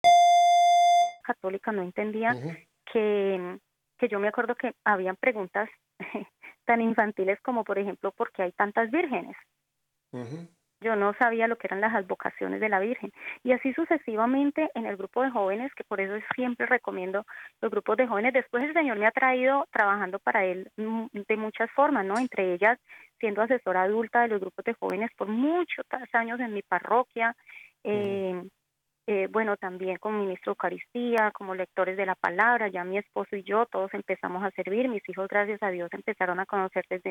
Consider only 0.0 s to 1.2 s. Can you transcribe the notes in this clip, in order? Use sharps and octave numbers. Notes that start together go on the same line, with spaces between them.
F5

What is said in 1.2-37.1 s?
católica, no entendía que, que yo me acuerdo que habían preguntas tan infantiles como, por ejemplo, ¿por qué hay tantas vírgenes? Yo no sabía lo que eran las advocaciones de la Virgen. Y así sucesivamente en el grupo de jóvenes, que por eso siempre recomiendo los grupos de jóvenes. Después el Señor me ha traído trabajando para Él mm, de muchas formas, ¿no? Entre ellas siendo asesora adulta de los grupos de jóvenes por muchos años en mi parroquia. Eh, eh, bueno, también como ministro de Eucaristía, como lectores de la palabra, ya mi esposo y yo todos empezamos a servir, mis hijos gracias a Dios empezaron a conocer desde